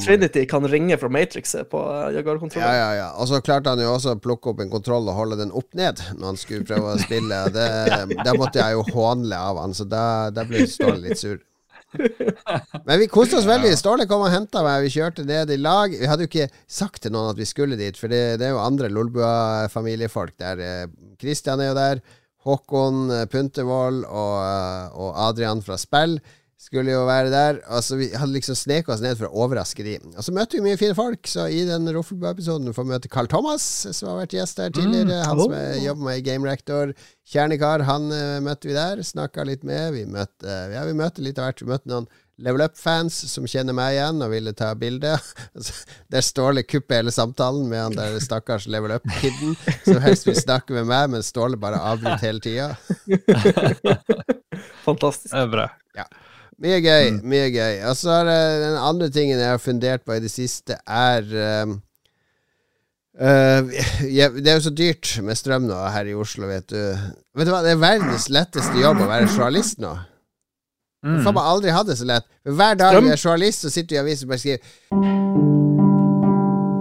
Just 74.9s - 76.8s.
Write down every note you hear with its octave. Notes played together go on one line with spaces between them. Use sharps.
G3
D3
G3
G3